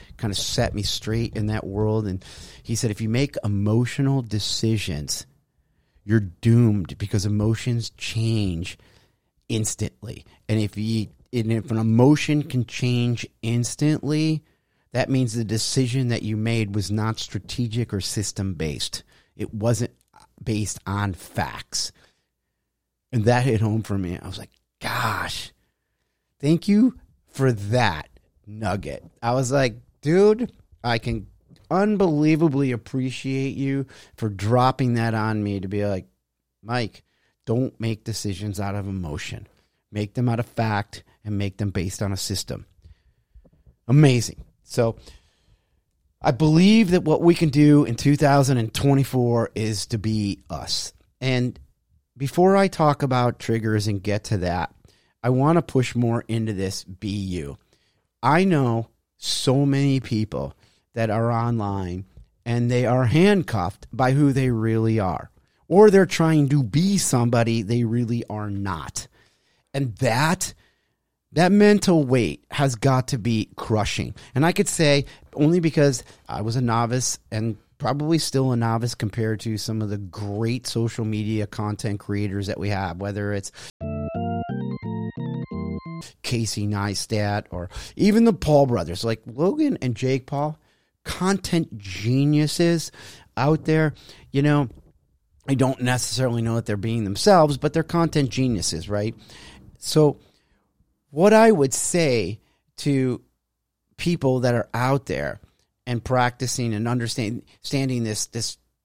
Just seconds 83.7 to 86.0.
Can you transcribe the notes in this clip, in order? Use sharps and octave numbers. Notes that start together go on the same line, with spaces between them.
F2 D3 A3 E5
G2 F3 A#3 F5
C3 G3 A#3 G5
A#5
C6
A2 F3 A3 A#5
C3 E3 A#3 A#5
A5
A#5
C6
F2 E3 G3 A#3
E3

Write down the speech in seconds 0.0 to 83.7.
Kind of set me straight in that world, and he said, if you make emotional decisions, you're doomed because emotions change instantly. And if you and if an emotion can change instantly, that means the decision that you made was not strategic or system based. It wasn't uh, based on facts. And that hit home for me. I was like, gosh, Thank you for that nugget. I was like, dude, I can unbelievably appreciate you for dropping that on me to be like, Mike, don't make decisions out of emotion. Make them out of fact and make them based on a system. Amazing. So, I believe that what we can do in 2024 is to be us. And before I talk about triggers and get to that, I want to push more into this be you. I know so many people that are online and they are handcuffed by who they really are, or they're trying to be somebody they really are not. And that that mental weight has got to be crushing. And I could say only because I was a novice and probably still a novice compared to some of the great social media content creators that we have, whether it's